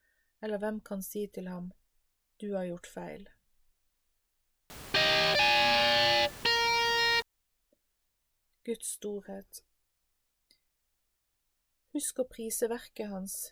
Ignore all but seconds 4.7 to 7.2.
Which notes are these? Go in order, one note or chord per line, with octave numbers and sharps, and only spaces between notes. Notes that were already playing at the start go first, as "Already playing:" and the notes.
G4 D#5
D5 G#5
A#4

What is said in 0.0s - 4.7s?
eller hvem kan si til ham, du har gjort feil?